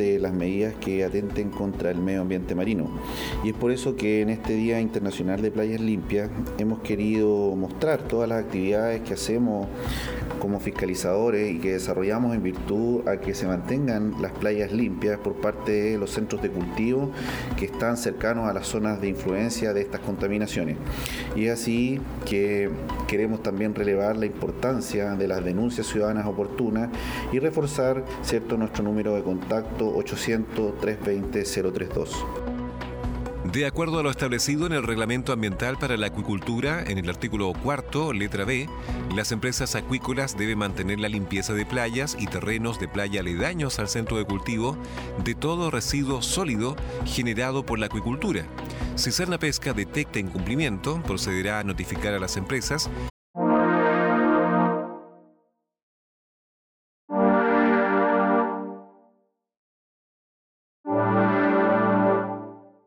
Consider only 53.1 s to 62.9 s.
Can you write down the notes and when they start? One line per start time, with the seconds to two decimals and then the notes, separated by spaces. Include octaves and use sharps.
53.34 F3 A#3 D#4
57.09 G3 A#3 D4
60.84 A2 G3 D4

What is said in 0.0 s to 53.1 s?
de las medidas que atenten contra el medio ambiente marino. Y es por eso que en este Día Internacional de Playas Limpias hemos querido mostrar todas las actividades que hacemos como fiscalizadores y que desarrollamos en virtud a que se mantengan las playas limpias por parte de los centros de cultivo que están cercanos a las zonas de influencia de estas contaminaciones. Y es así que queremos también relevar la importancia de las denuncias ciudadanas oportunas y reforzar cierto nuestro número de contacto 800 320 032. De acuerdo a lo establecido en el Reglamento Ambiental para la Acuicultura, en el artículo cuarto, letra B, las empresas acuícolas deben mantener la limpieza de playas y terrenos de playa aledaños al centro de cultivo de todo residuo sólido generado por la acuicultura. Si Cerna Pesca detecta incumplimiento, procederá a notificar a las empresas,